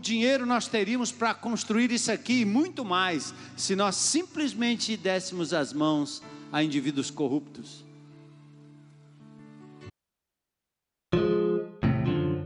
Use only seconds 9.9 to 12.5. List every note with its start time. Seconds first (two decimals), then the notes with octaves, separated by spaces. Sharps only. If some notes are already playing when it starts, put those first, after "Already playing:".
11.13 F3 G#3
11.83 D#2 A2 C3
12.06 F#2 D3 F3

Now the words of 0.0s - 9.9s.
dinheiro nós teríamos para construir isso aqui e muito mais, se nós simplesmente dessemos as mãos a indivíduos corruptos.